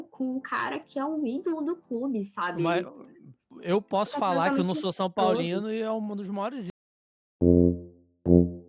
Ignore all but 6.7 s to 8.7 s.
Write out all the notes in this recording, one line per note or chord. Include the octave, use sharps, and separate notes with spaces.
F2
F2